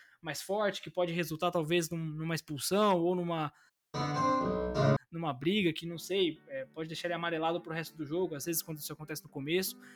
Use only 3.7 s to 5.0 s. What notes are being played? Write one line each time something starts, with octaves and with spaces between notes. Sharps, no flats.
D3 B3 D4
C4 D4 C5
B1
A2 C#3 G#3 D4 F4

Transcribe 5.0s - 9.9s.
numa briga que não sei, é, pode deixar ele amarelado pro resto do jogo, às vezes quando isso acontece no começo,